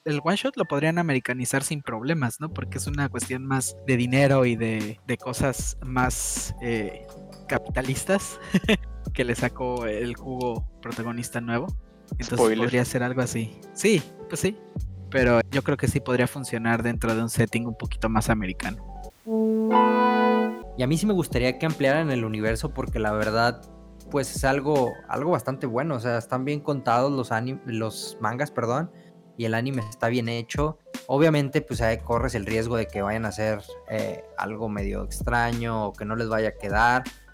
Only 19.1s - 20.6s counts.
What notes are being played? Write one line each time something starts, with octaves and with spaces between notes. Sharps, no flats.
A3
B3 F4 B4 A5 B5